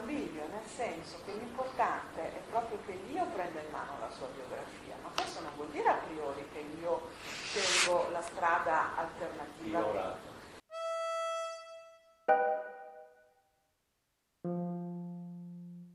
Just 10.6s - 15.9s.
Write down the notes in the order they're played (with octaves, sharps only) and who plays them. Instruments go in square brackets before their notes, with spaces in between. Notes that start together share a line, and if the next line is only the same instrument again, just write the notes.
[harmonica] E5
[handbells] B4 D#5 G5 F#6
[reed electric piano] F3